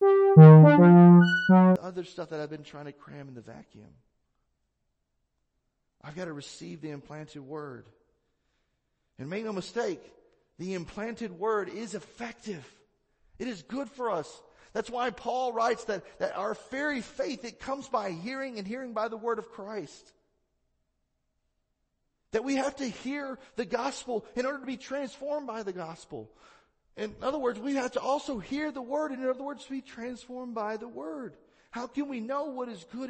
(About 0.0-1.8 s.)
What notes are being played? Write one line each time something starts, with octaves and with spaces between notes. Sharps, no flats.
G4
D#3
D4
F3
F#6
F#3